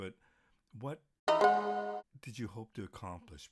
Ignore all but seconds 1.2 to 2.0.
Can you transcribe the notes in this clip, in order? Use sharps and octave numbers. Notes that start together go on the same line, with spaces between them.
E3 D#4 E4
G#3 F#5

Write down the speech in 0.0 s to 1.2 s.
But what